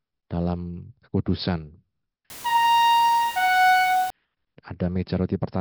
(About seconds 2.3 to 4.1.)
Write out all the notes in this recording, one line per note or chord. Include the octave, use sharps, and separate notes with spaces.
A#5
F#5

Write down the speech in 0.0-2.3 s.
dalam kekudusan.